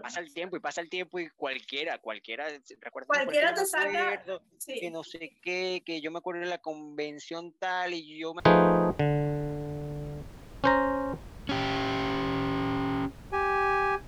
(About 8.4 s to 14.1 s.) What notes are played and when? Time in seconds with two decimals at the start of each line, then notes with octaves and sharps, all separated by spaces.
8.45 F3 A3 D#4 G#4 B4 C5
8.99 D3
10.64 C#4 C5 A#5
11.49 C#4 G4
13.32 G4 G#5